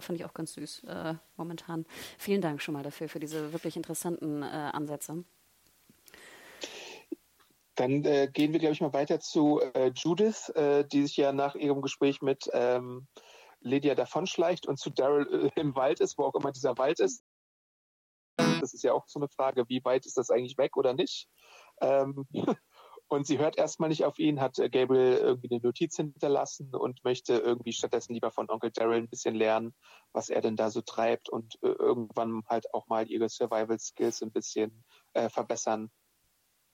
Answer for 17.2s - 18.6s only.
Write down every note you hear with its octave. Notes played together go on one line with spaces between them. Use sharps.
D#3 E3 G#3 B3